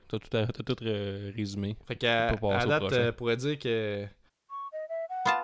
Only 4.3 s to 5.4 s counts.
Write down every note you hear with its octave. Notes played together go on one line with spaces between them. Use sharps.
C#6
D#5
E5
F#5
B3 F4 A5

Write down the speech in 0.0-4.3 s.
T'as tout, tout euh, résumé. Fait qu'à à date, euh, pourrait dire que